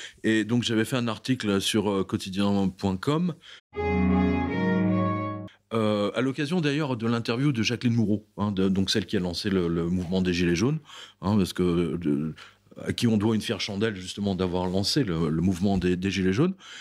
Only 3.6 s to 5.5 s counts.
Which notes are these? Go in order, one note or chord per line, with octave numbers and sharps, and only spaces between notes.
E2 C#3 F#3 G#4
G#4
G#2 F#3 A#4
C#5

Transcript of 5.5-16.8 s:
euh, à l'occasion d'ailleurs de l'interview de Jacqueline Moureau, hein, donc celle qui a lancé le, mouvement des Gilets jaunes, hein, parce que à qui on doit une fière chandelle justement d'avoir lancé le, mouvement des, Gilets jaunes.